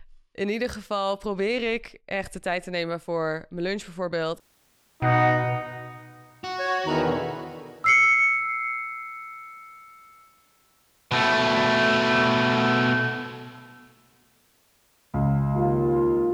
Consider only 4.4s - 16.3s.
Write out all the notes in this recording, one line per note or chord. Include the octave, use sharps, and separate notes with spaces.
B2 D#4 F#5
F#4
C#5
E2 D#3 B4 A#5
B2 D3
E6 C7 C#7
B2 A3
C#2
D#2 F4